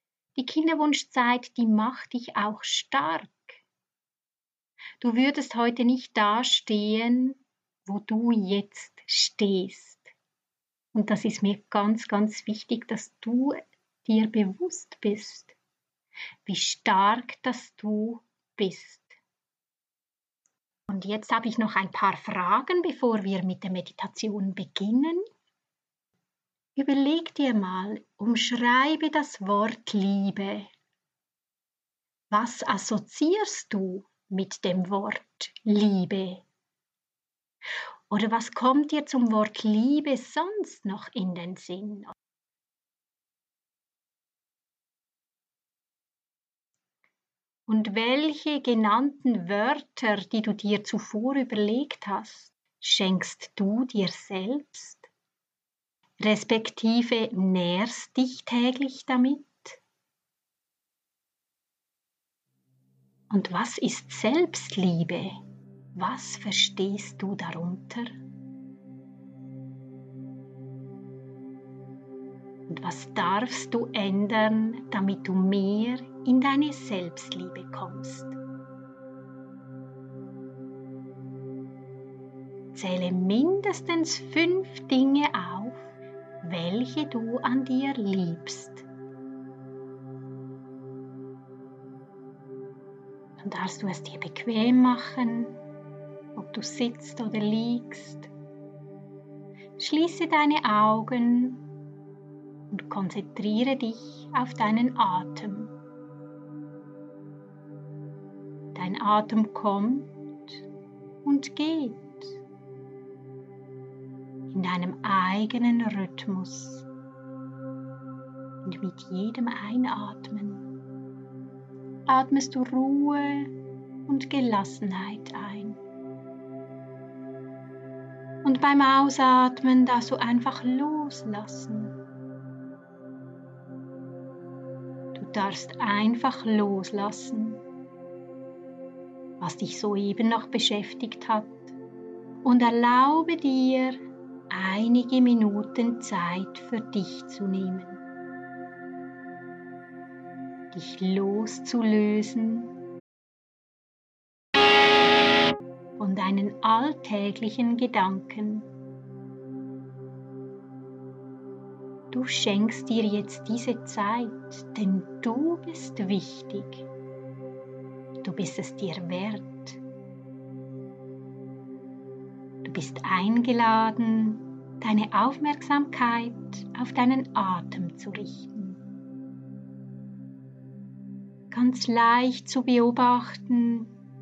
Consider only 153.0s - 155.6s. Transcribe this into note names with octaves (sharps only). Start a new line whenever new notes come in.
E2 C#4 G#4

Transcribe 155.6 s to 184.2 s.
von deinen alltäglichen Gedanken. Du schenkst dir jetzt diese Zeit, denn du bist wichtig. Du bist es dir wert. Du bist eingeladen, deine Aufmerksamkeit auf deinen Atem zu richten. Ganz leicht zu beobachten,